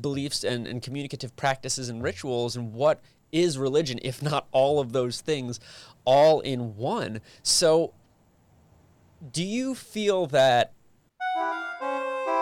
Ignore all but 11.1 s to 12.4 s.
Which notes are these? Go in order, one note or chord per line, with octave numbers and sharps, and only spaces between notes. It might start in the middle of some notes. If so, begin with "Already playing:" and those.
F#5
E4 G4
F5
C#4 C5
E4 G4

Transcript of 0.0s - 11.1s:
beliefs, and, and communicative practices and rituals. And what is religion, if not all of those things, all in one? So, do you feel that